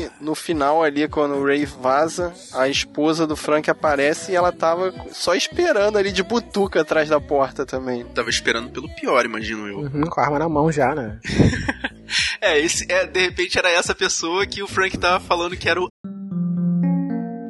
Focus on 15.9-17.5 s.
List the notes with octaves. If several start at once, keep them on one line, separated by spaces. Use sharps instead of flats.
G3
F3
F3
C#4
A#3